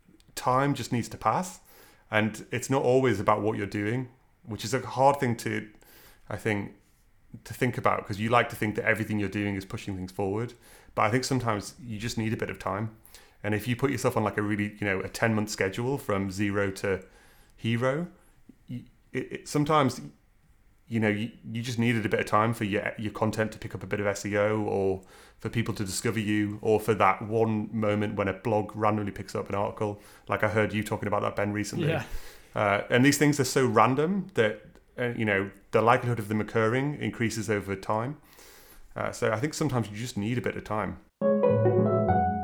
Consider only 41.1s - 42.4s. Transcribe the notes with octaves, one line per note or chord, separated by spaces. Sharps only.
G#3 C#5
B4
A2
F#4
G#3
E5
F#2 F#5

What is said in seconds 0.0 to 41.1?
time just needs to pass and it's not always about what you're doing, which is a hard thing to, I think, to think about because you like to think that everything you're doing is pushing things forward, but I think sometimes you just need a bit of time. And if you put yourself on like a really, you know, a 10 month schedule from zero to hero, it, it, sometimes, you know, you, you just needed a bit of time for your, your content to pick up a bit of SEO or for people to discover you or for that one moment when a blog randomly picks up an article. Like i heard you talking about that ben recently. Yeah. Uh, and these things are so random that uh, you know the likelihood of them occurring increases over time. Uh, so i think sometimes you just need a bit of time.